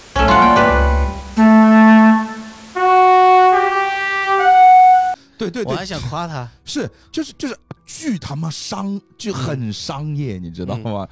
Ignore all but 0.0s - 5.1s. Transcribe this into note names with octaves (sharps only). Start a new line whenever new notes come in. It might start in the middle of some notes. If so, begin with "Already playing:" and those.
B1 A3 C#4
G3 F4 F#5
A#3 D5 G5
G3 B4
C#2
A3
F#4
G4
F#5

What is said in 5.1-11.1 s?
对对对，我还想夸他，是就是就是巨他妈商，就很商业，你知道吗？